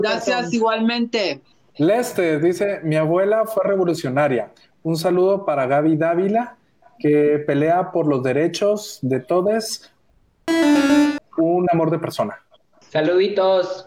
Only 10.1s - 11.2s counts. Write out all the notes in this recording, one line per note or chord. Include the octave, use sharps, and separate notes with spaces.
E4
D4
C#4
D4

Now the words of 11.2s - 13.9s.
un amor de persona. Saluditos.